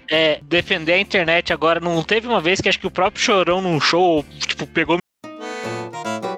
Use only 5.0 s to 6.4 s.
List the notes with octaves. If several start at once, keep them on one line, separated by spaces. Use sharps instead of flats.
D#4
A3 B3
F#2 A#2 A5
D#3 F4 A#4
A2 E4 F5
F#3 G3 F#4 G4 B4